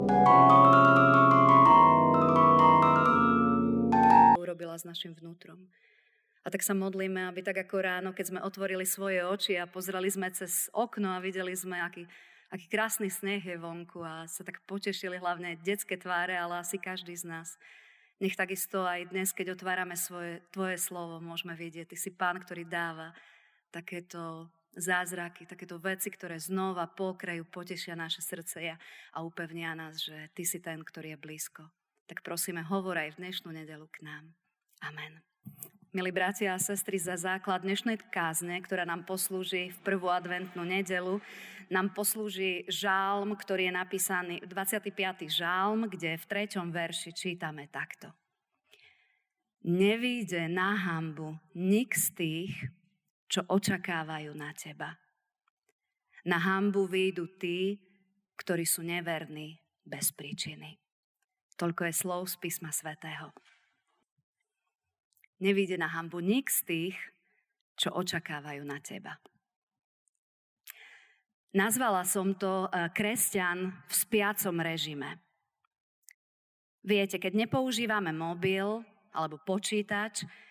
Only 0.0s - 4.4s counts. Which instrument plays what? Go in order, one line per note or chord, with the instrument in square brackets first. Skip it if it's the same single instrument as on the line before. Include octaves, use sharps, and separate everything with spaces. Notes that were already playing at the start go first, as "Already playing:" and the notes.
Already playing: [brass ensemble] C#2 C#3 E3 G3 B3
[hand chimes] F#5 G#5
[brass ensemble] C3 F3 G#3 C#4 E4 [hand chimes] B5 C#6
[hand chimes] C#6 D#6
E6
D#6 F6
F6
D6 E6
C#6 D#6
C6 D6
B5 C#6
[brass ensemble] F#2 D#3 G#3 B3 E4 [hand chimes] A#5 C6
[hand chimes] E6
D#6
D6
B5 C#6
A#5 C6
D6 E6
F6
[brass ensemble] F2 C#3 F3 A#3 [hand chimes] D6 E6
[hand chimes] G5 A5
A5
G#5 A#5